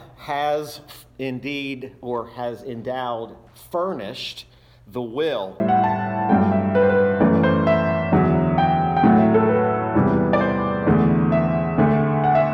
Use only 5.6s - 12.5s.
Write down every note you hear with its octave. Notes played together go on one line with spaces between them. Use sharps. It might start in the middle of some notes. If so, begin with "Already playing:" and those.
Already playing: A2 G3 C5 E5
F#5
A5
G2 F#3 A3 G5
E5
B4
C5
B4
F#2 E3 A3 D5
C5
E5
E2 D3 F#3
G5
G5
A2 F#3 A3 F#5
E5
A4
B4
E2 C3 E3 G3
D5
C5
E2 D3 A3
E5
D2 D3 A3
F#5
E5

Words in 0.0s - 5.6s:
has endued or has endowed, furnished the will